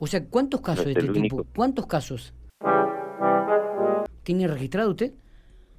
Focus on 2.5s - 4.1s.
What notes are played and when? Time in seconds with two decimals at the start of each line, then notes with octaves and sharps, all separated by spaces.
2.61 C#3 E3 G3 G#3
3.18 C3 E3 G3
3.46 G#3
3.74 A#2 G3 G#3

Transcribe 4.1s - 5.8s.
tiene registrado usted?